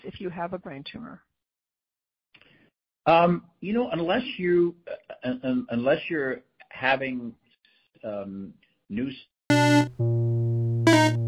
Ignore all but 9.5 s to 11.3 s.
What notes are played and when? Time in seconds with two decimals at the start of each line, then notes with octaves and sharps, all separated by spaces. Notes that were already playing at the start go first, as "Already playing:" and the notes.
Already playing: B2 D4
9.99 A#2
10.87 E4
10.93 D#4